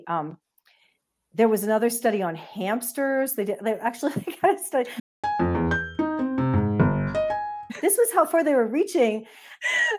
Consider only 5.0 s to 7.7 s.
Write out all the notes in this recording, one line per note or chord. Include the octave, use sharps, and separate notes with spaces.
G#5
F2
E2
G6
D#4
C4
C3
G#2
G1
D#5
G#5